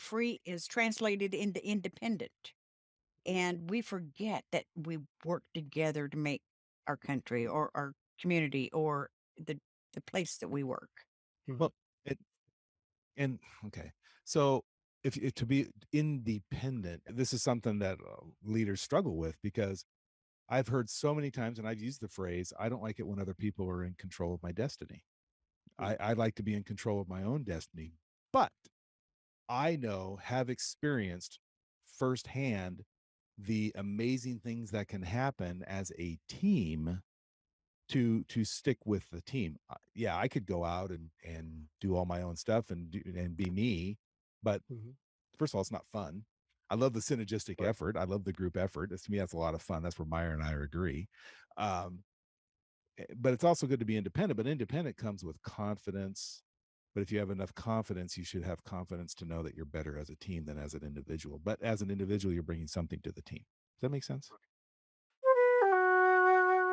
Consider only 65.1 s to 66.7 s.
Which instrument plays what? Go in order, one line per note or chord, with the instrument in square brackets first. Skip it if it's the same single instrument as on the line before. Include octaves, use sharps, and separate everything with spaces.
[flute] C5
B4
G4
F#4